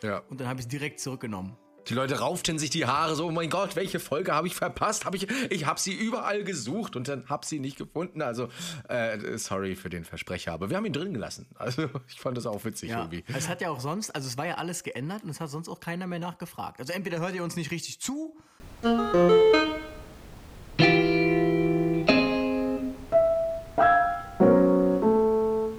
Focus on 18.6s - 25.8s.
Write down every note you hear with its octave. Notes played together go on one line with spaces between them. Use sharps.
A#3
G#4
F3
A4
D#4
E3 F4 G4
C4 G#4 D#5
E5
F5 G5 E6 G#6
F#3 B3 C#4 A#4 C5
A3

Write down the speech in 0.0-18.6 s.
Ja. Und dann habe ich es direkt zurückgenommen. Die Leute rauften sich die Haare so, oh mein Gott, welche Folge habe ich verpasst? Hab ich ich habe sie überall gesucht und dann habe sie nicht gefunden. Also äh, sorry für den Versprecher, aber wir haben ihn drin gelassen. Also ich fand das auch witzig ja, irgendwie. Es hat ja auch sonst, also es war ja alles geändert und es hat sonst auch keiner mehr nachgefragt. Also entweder hört ihr uns nicht richtig zu